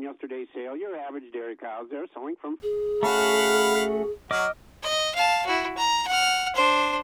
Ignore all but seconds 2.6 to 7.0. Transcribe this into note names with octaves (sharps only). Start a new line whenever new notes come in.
G#4
A3 C#4 F#4 F5 F#5 B5
F#3 F#4 D#5 D6 F6
D#5
F5 A5
E4 F#4
A#5
F#5 F6
D4 C5